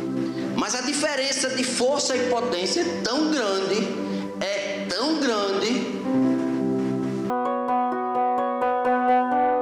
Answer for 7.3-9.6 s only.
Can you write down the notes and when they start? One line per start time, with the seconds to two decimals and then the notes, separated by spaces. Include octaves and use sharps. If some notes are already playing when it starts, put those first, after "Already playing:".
Already playing: B3 F#4
7.45 C#5
7.68 B3
7.92 F#4
8.15 B3
8.38 C#5
8.61 B3
8.85 B3
9.08 B3
9.31 D4